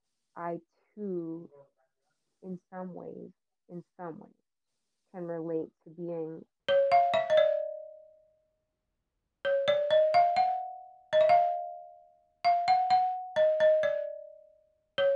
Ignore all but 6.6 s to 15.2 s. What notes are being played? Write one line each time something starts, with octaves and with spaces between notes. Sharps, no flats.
C#5
F5
E5
D#5
D5
C#5
D5
D#5
F5
F#5
D#5
E5
F5
F5
F#5
F#5
D#5
D#5
D5
C#5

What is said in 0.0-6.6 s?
I too, in some ways, in some ways, can relate to being